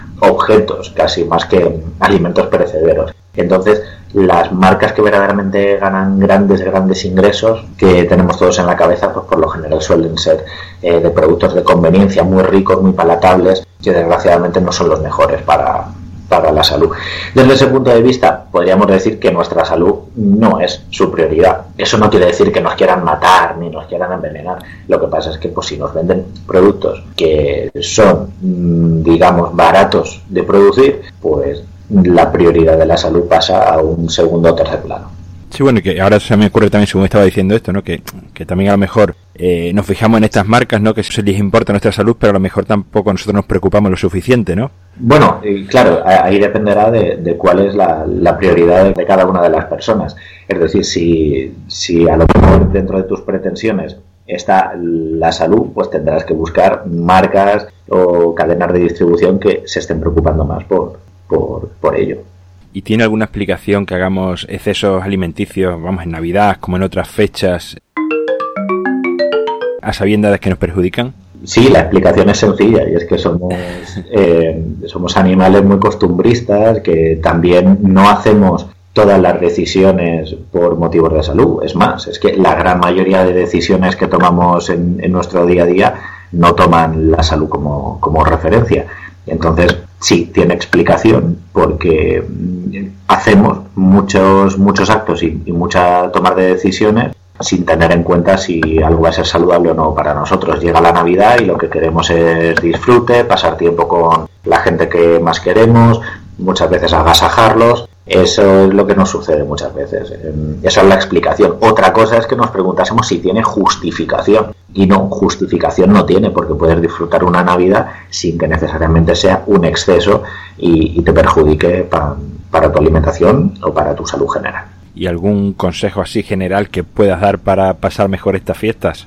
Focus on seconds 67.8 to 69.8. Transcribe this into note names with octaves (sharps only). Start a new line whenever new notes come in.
D#4
A#4
C5
D6
G3
F#4
C4
F4
D5
A4
A#5
B4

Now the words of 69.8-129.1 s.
a sabiendas que nos perjudican? Sí, la explicación es sencilla y es que somos, eh, somos animales muy costumbristas que también no hacemos todas las decisiones por motivos de salud. Es más, es que la gran mayoría de decisiones que tomamos en, en nuestro día a día no toman la salud como, como referencia. Entonces, sí, tiene explicación porque mm, hacemos muchos, muchos actos y, mucha tomar de decisiones sin tener en cuenta si algo va a ser saludable o no para nosotros. Llega la Navidad y lo que queremos es disfrute, pasar tiempo con la gente que más queremos, muchas veces agasajarlos eso es lo que nos sucede muchas veces. Esa es la explicación. Otra cosa es que nos preguntásemos si tiene justificación. Y no, justificación no tiene, porque puedes disfrutar una Navidad sin que necesariamente sea un exceso y, te perjudique para tu alimentación o para tu salud general y algún consejo así general que puedas dar para pasar mejor estas fiestas.